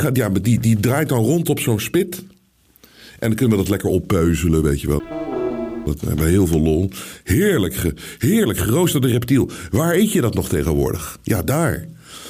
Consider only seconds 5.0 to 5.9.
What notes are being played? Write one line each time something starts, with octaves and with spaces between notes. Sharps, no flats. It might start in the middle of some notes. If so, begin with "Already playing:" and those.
Already playing: E4
D#3
C#3
B2 E4
B2
A#2
A#2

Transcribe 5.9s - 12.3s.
Dat hebben heel veel lol. Heerlijk, heerlijk geroosterde reptiel. Waar eet je dat nog tegenwoordig? Ja, daar.